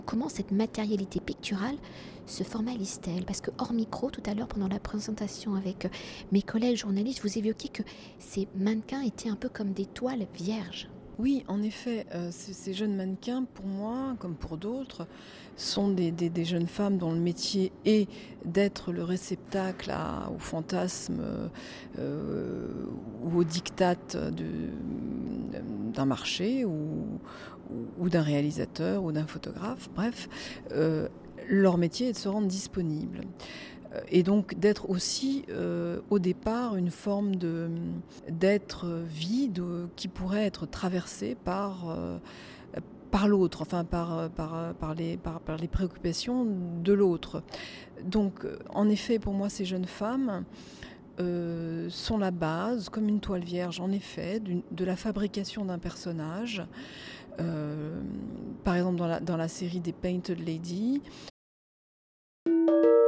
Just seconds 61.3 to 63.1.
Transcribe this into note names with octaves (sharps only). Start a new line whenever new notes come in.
E4
D5
A#4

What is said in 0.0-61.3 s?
Comment cette matérialité picturale se formalise-t-elle? Parce que hors micro, tout à l'heure pendant la présentation avec mes collègues journalistes, vous évoquiez que ces mannequins étaient un peu comme des toiles vierges. Oui, en effet, euh, ces, jeunes mannequins, pour moi, comme pour d'autres, sont des, jeunes femmes dont le métier est d'être le réceptacle au fantasme euh, ou au diktat d'un marché ou, d'un réalisateur ou d'un photographe. Bref, euh, leur métier est de se rendre disponible. Euh, et donc d'être aussi euh, au départ une forme de d'être vide qui pourrait être traversé par euh, par l'autre, enfin par, par, par, les, par les préoccupations de l'autre. Donc en effet pour moi ces jeunes femmes sont la base, comme une toile vierge en effet, de la fabrication d'un personnage. Euh, par exemple, dans la, série des Painted Lady,